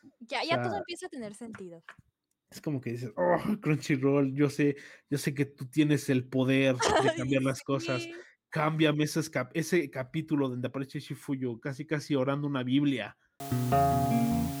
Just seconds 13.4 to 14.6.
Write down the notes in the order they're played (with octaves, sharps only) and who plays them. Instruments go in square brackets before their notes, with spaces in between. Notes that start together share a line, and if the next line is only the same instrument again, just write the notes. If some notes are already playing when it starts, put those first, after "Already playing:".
Already playing: [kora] C#3
[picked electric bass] B2
[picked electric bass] E2 [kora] C#3
[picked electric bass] B2
A#3
E2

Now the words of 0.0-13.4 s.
Ya, ya todo empieza a tener sentido. Es como que dices, oh, Crunchyroll, yo sé, yo sé que tú tienes el poder de cambiar las cosas. Cámbiame esos cap- ese capítulo donde aparece Shifuyo, casi casi orando una Biblia.